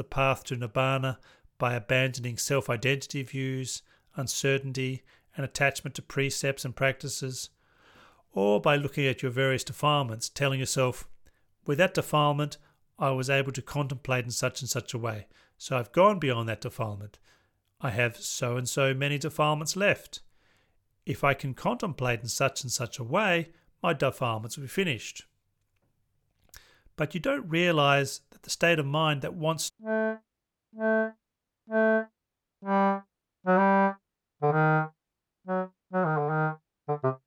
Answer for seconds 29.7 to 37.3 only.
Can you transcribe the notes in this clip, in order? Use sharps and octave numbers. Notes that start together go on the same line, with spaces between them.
A3
A3
A3
G3
F#3
G3
D3
D#3
F#3
F#3
D#3
D3
D#3
D3
C3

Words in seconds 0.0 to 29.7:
path to nibbana by abandoning self identity views, uncertainty, and attachment to precepts and practices, or by looking at your various defilements, telling yourself, with that defilement, I was able to contemplate in such and such a way. So I've gone beyond that defilement. I have so and so many defilements left. If I can contemplate in such and such a way, my defilements will be finished. But you don't realize that the state of mind that wants